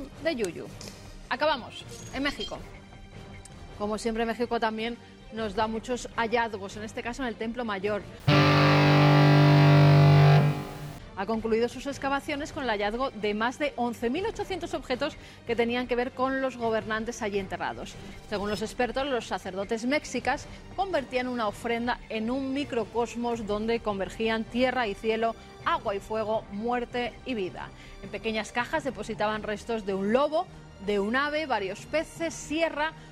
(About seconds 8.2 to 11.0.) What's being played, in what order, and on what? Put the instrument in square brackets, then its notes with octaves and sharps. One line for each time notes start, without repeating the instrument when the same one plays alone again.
[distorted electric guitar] D3 G3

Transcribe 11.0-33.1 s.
Ha concluido sus excavaciones con el hallazgo de más de 11.800 objetos que tenían que ver con los gobernantes allí enterrados. Según los expertos, los sacerdotes mexicas convertían una ofrenda en un microcosmos donde convergían tierra y cielo, agua y fuego, muerte y vida. En pequeñas cajas depositaban restos de un lobo, de un ave, varios peces, sierra,